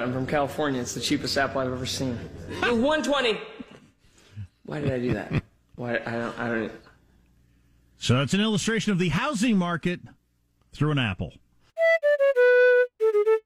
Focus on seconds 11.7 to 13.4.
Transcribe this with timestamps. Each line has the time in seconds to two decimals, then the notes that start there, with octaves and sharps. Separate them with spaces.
11.78 E5
12.03 D5
12.19 C#5
12.36 B4
13.01 A4
13.13 G#4
13.25 A4